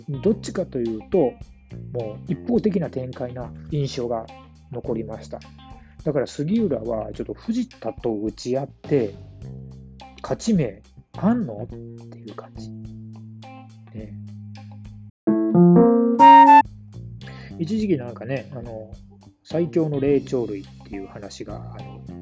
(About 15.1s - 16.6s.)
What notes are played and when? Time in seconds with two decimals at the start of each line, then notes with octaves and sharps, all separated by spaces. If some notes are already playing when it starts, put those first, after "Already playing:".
15.27 A3 E4
15.55 F3
15.76 A#3 C4
16.20 C#4 A#5
16.46 A5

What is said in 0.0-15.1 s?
どっちかというと、もう一方的な展開な印象が残りました。だから杉浦はちょっと藤田と打ち合って、勝ち目あんの？っていう感じ。ね、